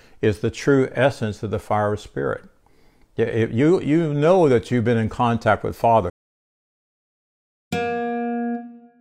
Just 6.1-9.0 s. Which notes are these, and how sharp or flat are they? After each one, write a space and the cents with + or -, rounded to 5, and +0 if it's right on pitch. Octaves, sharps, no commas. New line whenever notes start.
A#3 +30